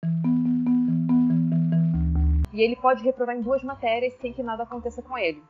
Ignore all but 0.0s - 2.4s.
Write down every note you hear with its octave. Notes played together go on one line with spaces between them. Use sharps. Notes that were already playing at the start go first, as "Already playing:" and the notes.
E3
B3
B3
B3
E3
B3
E3
E3
E3
D2
D2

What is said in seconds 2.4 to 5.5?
E ele pode reprovar em duas matérias sem que nada aconteça com ele.